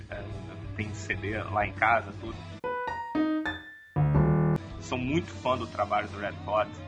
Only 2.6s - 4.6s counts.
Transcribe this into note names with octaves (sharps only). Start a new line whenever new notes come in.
B4
A#5
D#4
A6
D2
D#1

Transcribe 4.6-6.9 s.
Sou muito fã do trabalho do Red Hot.